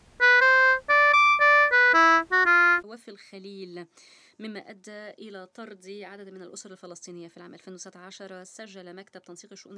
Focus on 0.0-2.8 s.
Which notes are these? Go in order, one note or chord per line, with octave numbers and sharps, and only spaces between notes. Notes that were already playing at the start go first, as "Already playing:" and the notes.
B4
C5
D5
D6
D5
B4
E4
F#4
F4